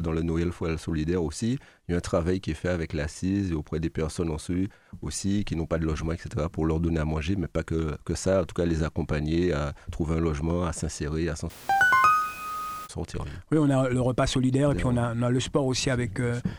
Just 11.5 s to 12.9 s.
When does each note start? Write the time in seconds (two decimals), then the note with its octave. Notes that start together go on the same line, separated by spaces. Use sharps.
11.69 G5
11.81 F#6
11.92 C6
12.04 D#6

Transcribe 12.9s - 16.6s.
sortir. Oui, on a le repas solidaire et puis on a, le sport aussi avec euh,